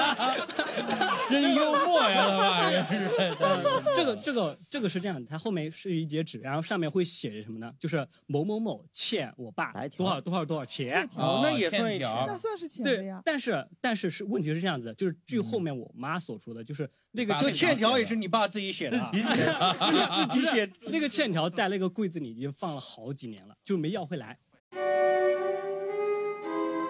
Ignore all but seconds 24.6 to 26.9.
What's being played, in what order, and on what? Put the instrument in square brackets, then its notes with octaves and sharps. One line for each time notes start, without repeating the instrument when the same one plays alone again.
[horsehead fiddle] F#4 D5
G4
G#4
E4 C5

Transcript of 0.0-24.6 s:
真幽默呀，他妈呀！这个这个这个是这样的，它后面是一叠纸，然后上面会写着什么呢？就是某某某欠我爸多少多少多少钱。哦，那也算那算是钱对呀。但是但是是问题是这样子，就是据后面我妈所说的，就是那个欠条也是你爸自己写的自己 写那个欠条在那个柜子里已经放了好几年了，就没要回来